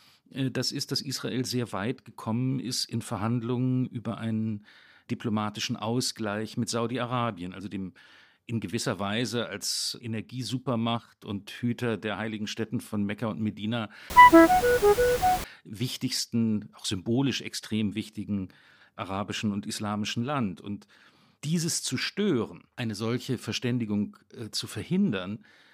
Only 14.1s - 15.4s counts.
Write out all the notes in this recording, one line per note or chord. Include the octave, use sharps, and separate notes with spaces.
B5
E4
F#5
B4
G#4
B4
F#5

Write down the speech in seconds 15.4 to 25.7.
wichtigsten, auch symbolisch extrem wichtigen arabischen und islamischen Land. Und dieses zu stören, eine solche Verständigung äh, zu verhindern,